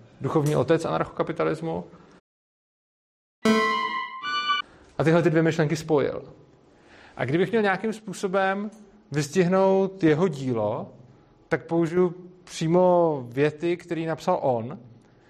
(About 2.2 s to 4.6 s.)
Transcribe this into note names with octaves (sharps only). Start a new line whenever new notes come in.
A3 B5 C6
D6 F#6